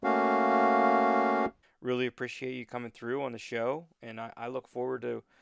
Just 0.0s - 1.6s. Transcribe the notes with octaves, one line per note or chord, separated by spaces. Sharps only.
A3 A#3 C#4 F#4 F5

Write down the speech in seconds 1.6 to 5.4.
really appreciate you coming through on the show, and I, I look forward to